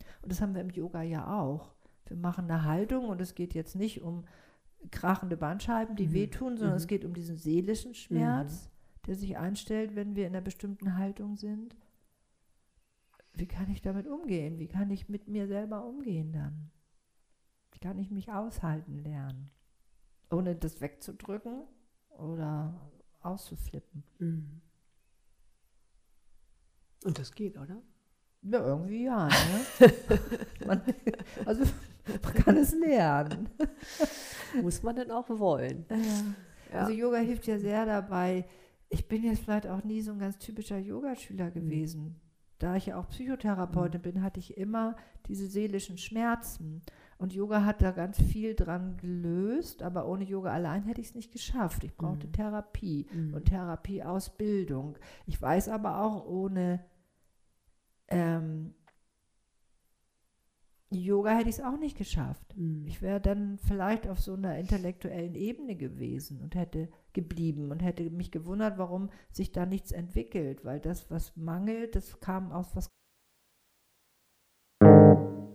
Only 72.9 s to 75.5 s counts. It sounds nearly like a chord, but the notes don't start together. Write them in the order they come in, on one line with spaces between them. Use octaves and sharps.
G#2 D#3 D3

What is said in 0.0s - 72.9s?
Und das haben wir im Yoga ja auch. Wir machen eine Haltung und es geht jetzt nicht um krachende Bandscheiben, die Mhm. wehtun, sondern Mhm. es geht um diesen seelischen Schmerz, der sich einstellt, wenn wir in einer bestimmten Haltung sind. Wie kann ich damit umgehen? Wie kann ich mit mir selber umgehen dann? Wie kann ich mich aushalten lernen? Ohne das wegzudrücken oder auszuflippen. Mhm. Und das geht, oder? Ja, irgendwie ja. Ne? man, also man kann es lernen. Muss man denn auch wollen? Ja. Also Yoga hilft ja sehr dabei. Ich bin jetzt vielleicht auch nie so ein ganz typischer Yogaschüler Mhm. Da ich ja auch Psychotherapeutin bin, hatte ich immer diese seelischen Schmerzen. Und Yoga hat da ganz viel dran gelöst, aber ohne Yoga allein hätte ich es nicht geschafft. Ich brauchte Mhm. Therapie Mhm. und Therapieausbildung. Ich weiß aber auch, ohne ähm, Yoga hätte ich es auch nicht geschafft. Mhm. Ich wäre dann vielleicht auf so einer intellektuellen Ebene gewesen und hätte geblieben und hätte mich gewundert, warum sich da nichts entwickelt, weil das, was mangelt, das kam aus was